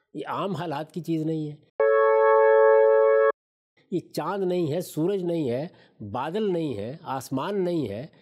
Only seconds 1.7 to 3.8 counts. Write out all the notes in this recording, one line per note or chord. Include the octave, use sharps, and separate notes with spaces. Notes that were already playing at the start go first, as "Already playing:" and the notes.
A4 C#5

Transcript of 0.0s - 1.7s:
یہ عام حالات کی چیز نہیں ہے